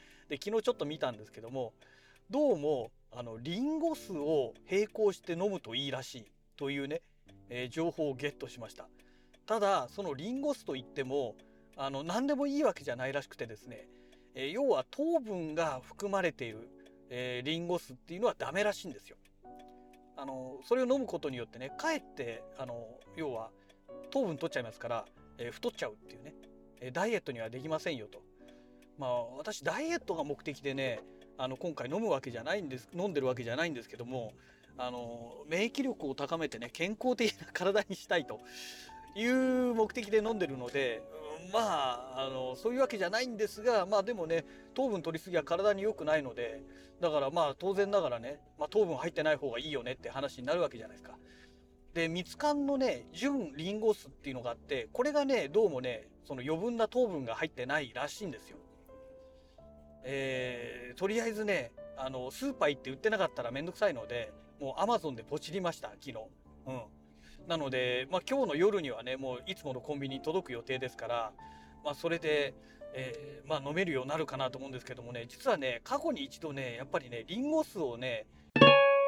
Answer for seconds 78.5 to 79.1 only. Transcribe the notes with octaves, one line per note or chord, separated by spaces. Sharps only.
A5
C#5
G#5